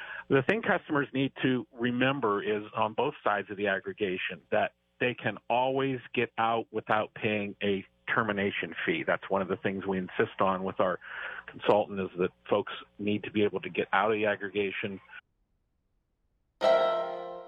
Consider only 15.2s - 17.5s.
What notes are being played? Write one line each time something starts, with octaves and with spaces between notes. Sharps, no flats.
F3 A#4 E5 G5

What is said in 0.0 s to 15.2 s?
The thing customers need to remember is on both sides of the aggregation that they can always get out without paying a termination fee. That's one of the things we insist on with our consultant is that folks need to be able to get out of the aggregation